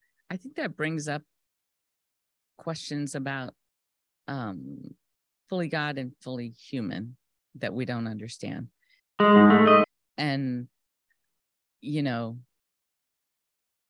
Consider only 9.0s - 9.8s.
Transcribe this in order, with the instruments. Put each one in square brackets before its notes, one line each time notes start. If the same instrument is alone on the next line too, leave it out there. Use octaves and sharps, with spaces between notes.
[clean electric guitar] G#3
G#2
A3
D#5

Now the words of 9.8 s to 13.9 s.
And, you know,